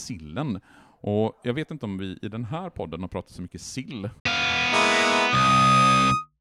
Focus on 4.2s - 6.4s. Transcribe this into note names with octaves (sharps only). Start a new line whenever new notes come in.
B3 F5
G#3 A#3 E4
C2 D#6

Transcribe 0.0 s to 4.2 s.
sillen. Och Jag vet inte om vi i den här podden har pratat så mycket sill